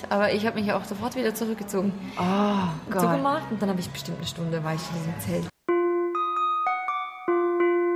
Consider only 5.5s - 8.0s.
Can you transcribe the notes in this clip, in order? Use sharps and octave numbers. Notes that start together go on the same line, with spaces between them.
F4
D#6
D#6
F#5
D6
F4
F4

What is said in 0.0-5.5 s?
Aber ich habe mich auch sofort wieder zurückgezogen. Oh, Gott. Zugemacht. Und dann habe ich bestimmt eine Stunde, war ich in diesem Zelt.